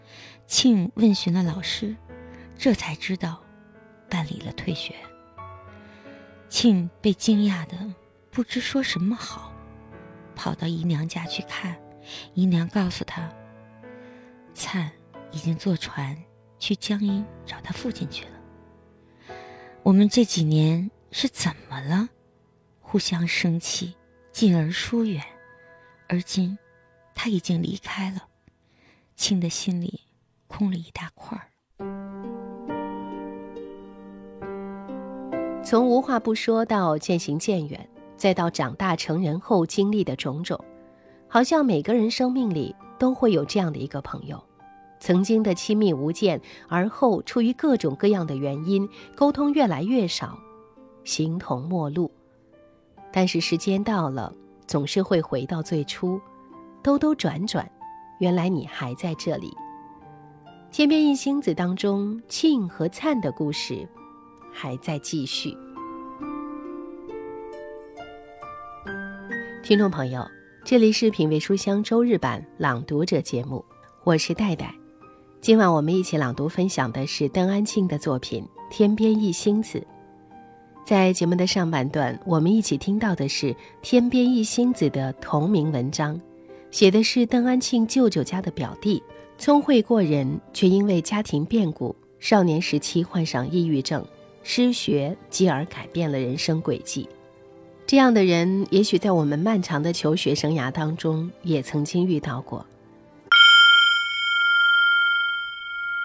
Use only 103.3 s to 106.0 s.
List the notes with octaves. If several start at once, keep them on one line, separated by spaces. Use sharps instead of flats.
F6 C#7 G7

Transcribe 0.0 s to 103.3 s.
庆问询了老师，这才知道办理了退学。庆被惊讶的不知说什么好，跑到姨娘家去看，姨娘告诉他。灿已经坐船去江阴找他父亲去了。我们这几年是怎么了？互相生气，进而疏远，而今他已经离开了，庆的心里空了一大块儿。从无话不说到渐行渐远，再到长大成人后经历的种种，好像每个人生命里。都会有这样的一个朋友，曾经的亲密无间，而后出于各种各样的原因，沟通越来越少，形同陌路。但是时间到了，总是会回到最初，兜兜转转，原来你还在这里。天边一星子当中，庆和灿的故事还在继续。听众朋友。这里是品味书香周日版朗读者节目，我是戴戴。今晚我们一起朗读分享的是邓安庆的作品《天边一星子》。在节目的上半段，我们一起听到的是《天边一星子》的同名文章，写的是邓安庆舅舅家的表弟，聪慧过人，却因为家庭变故，少年时期患上抑郁症，失学，继而改变了人生轨迹。这样的人，也许在我们漫长的求学生涯当中也曾经遇到过。